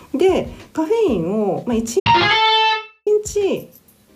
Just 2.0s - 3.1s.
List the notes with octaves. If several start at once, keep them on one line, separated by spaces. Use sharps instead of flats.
A#5
F4
G#4
A4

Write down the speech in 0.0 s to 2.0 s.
でカフェインを、まあ、1